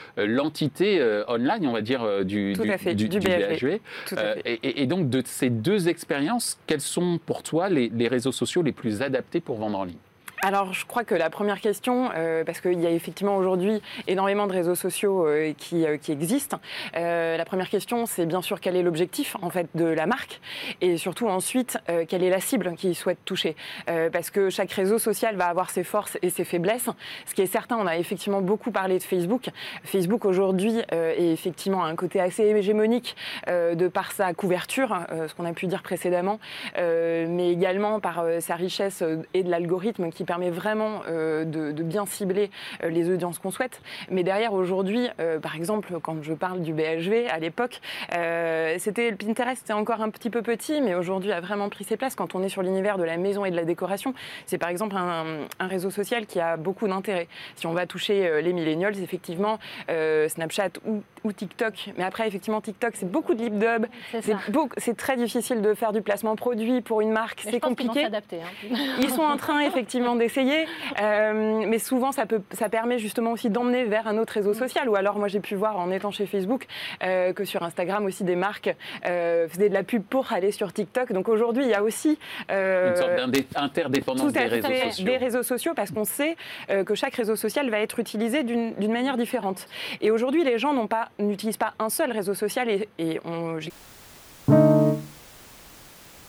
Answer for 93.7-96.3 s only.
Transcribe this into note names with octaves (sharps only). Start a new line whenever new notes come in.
D3 A3 D#4